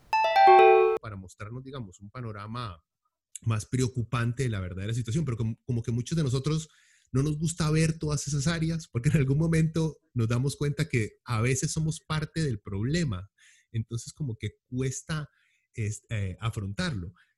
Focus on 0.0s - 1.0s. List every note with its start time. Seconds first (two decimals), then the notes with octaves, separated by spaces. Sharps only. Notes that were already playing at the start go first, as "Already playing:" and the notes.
0.13 A5
0.24 E5
0.36 G5
0.47 F#4
0.59 A4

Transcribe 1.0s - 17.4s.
para mostrarnos, digamos, un panorama más preocupante de la verdadera situación, pero como que muchos de nosotros no nos gusta ver todas esas áreas porque en algún momento nos damos cuenta que a veces somos parte del problema. Entonces como que cuesta eh, afrontarlo.